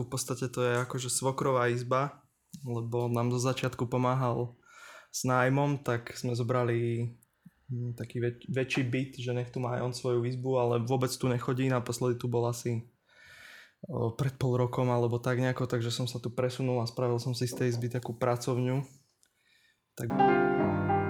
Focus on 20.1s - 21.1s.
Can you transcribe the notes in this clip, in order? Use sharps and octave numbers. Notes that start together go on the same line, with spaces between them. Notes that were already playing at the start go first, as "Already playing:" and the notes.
Already playing: D2 C3 G3
G4
F4
G1 G2 D#3
G4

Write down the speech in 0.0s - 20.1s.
v podstate to je akože svokrová izba, lebo nám do začiatku pomáhal s nájmom, tak sme zobrali hm, taký väč- väčší byt, že nech tu má aj on svoju izbu, ale vôbec tu nechodí, naposledy tu bol asi pred pol rokom alebo tak nejako, takže som sa tu presunul a spravil som si z tej izby takú pracovňu. Tak